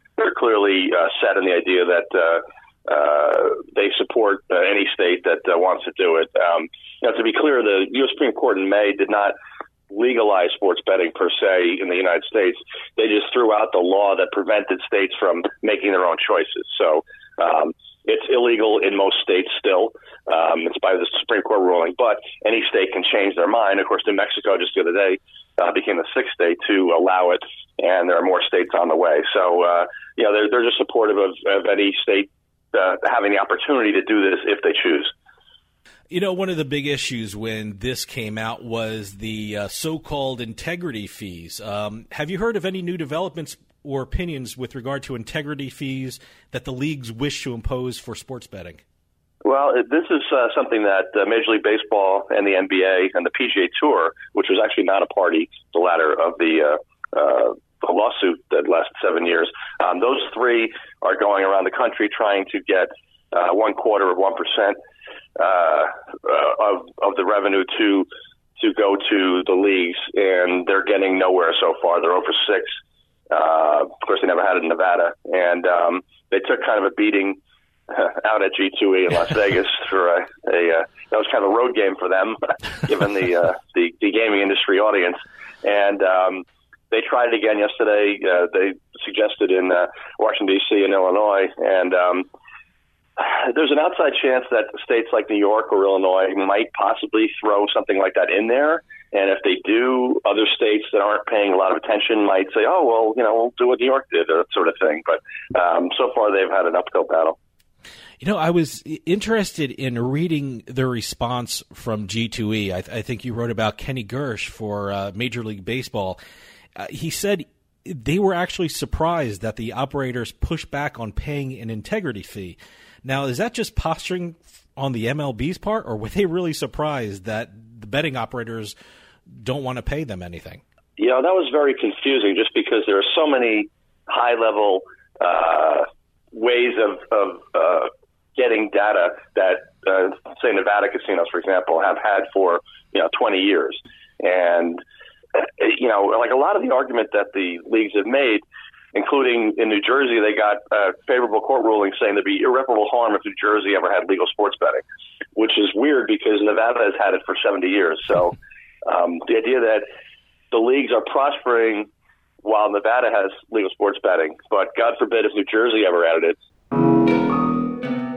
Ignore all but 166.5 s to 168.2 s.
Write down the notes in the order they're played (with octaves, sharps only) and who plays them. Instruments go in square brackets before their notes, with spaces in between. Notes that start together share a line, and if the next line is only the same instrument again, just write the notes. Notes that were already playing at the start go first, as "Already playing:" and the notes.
[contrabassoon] E1 [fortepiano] C#3 E3
[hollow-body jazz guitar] B3 A#4
[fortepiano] C#6 D#6
[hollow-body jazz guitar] C3 B3